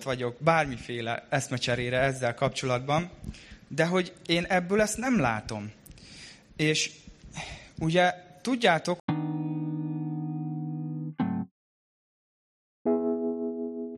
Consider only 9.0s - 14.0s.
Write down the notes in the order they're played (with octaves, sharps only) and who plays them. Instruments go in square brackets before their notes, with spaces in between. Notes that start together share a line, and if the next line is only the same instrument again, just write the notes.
[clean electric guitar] D#3 B3 D4 D#4
C#2 G#2 F#3 A3 C4
[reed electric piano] B3 E4 G#4 E5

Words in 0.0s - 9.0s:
vagyok bármiféle eszmecserére ezzel kapcsolatban, de hogy én ebből ezt nem látom. És ugye tudjátok,